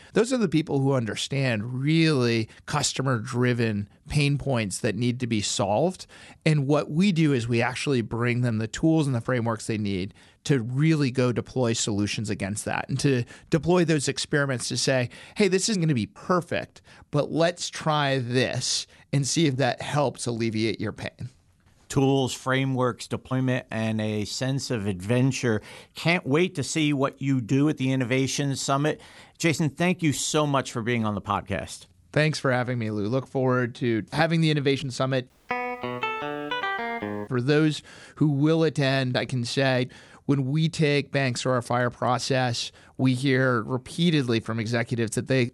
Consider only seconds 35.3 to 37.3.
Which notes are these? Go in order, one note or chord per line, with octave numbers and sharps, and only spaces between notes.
B3
B2
A4
D3
B4
G4
A#3
G#2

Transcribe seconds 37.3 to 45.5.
For those who will attend, I can say when we take banks through our fire process, we hear repeatedly from executives that they